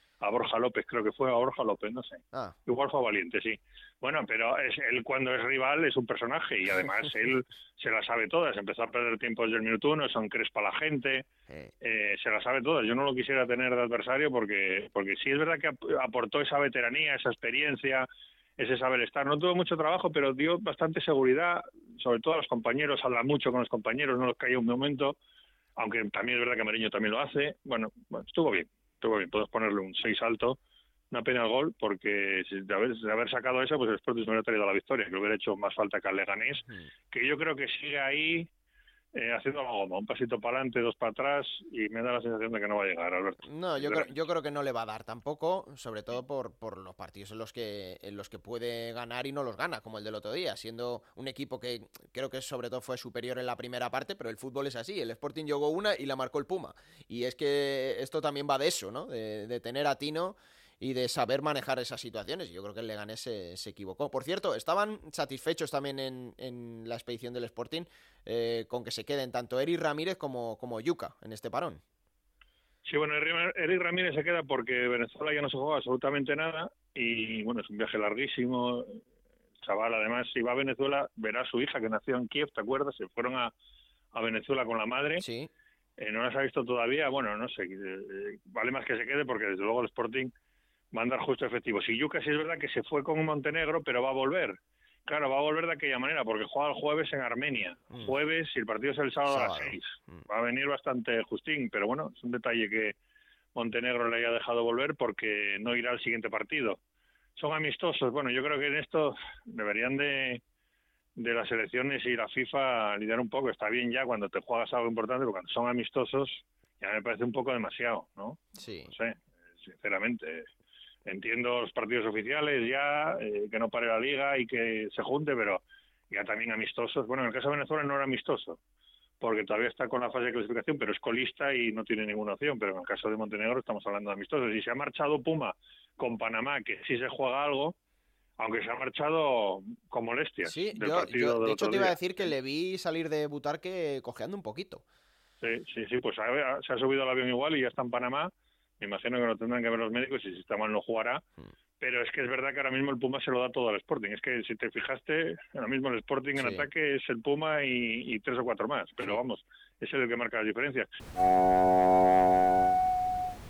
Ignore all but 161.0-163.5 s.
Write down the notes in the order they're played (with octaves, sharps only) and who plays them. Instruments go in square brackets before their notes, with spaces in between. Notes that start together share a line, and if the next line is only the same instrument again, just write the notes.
[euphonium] F#2 [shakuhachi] F#5